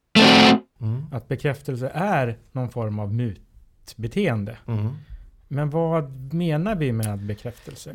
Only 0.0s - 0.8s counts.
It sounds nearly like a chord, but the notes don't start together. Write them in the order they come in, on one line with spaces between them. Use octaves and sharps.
A3 B3 C4 F#4